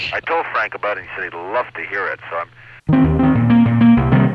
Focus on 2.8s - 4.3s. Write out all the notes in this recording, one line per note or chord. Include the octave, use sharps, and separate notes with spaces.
D#3 C4
D#2
D#3 C4
A#2
A#3
A#2
A#3
C2
C3 D#3 G3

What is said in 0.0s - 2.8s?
I told Frank about it, and he said he'd love to hear it. So I'm,